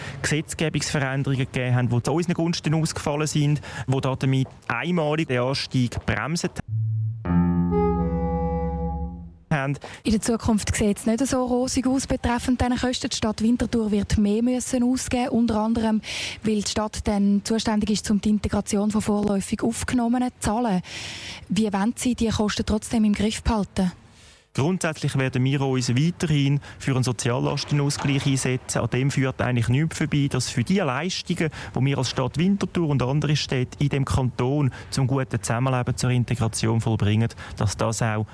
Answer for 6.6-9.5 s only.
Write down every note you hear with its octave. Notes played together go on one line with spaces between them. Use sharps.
A2
F2 E3
C#2 G#4
E3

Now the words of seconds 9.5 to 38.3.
haben. In der Zukunft sieht es nicht so rosig aus betreffend diesen Kosten. Die Stadt Winterthur wird mehr müssen ausgeben, unter anderem, weil die Stadt dann zuständig ist, um die Integration von vorläufig Aufgenommenen zu zahlen. Wie wollen Sie die Kosten trotzdem im Griff behalten? Grundsätzlich werden wir uns weiterhin für einen Soziallastenausgleich einsetzen. An dem führt eigentlich nichts vorbei, dass für die Leistungen, die wir als Stadt Winterthur und andere Städte in dem Kanton zum guten Zusammenleben zur Integration vollbringen, dass das auch